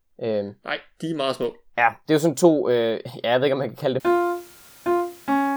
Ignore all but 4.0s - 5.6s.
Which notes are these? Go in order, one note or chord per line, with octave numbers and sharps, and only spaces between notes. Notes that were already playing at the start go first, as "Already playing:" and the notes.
F4
F4
C#4